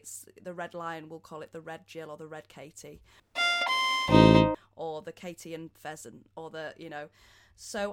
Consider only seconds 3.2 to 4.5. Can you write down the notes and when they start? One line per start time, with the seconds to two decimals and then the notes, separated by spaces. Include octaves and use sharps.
3.37 F5
3.68 C6
4.10 A1 D#4 C5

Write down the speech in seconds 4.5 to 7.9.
or the Katie and Pheasant or the, you know. So